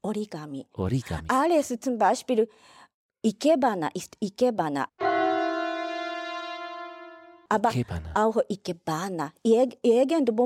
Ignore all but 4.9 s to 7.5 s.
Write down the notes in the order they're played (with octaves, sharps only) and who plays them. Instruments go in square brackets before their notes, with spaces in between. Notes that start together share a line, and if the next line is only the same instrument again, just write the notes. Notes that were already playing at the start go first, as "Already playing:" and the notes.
[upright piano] E4 F#6 [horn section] F4 [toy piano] G4 F5 F#5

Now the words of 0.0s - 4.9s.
Origami. Origami. Alles zum Beispiel Ikebana ist Ikebana,